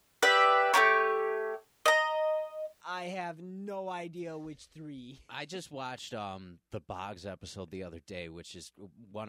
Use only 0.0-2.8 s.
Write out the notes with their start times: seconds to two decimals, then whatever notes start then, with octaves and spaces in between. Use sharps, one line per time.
0.23 G4 B4 D5 E5
0.74 A3 D#4 G4 C#5
1.86 D#5 A#5